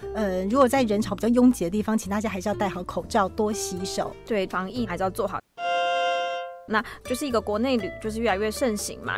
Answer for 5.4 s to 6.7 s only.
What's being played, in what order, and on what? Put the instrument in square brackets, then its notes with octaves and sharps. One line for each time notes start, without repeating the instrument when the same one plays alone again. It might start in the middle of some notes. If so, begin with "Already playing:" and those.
[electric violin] C5 F5